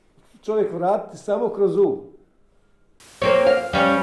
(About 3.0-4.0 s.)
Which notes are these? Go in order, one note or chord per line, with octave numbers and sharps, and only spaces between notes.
A#3 C4 C#5
F5
G3 C#4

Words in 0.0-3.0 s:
čovjek vratiti samo kroz um.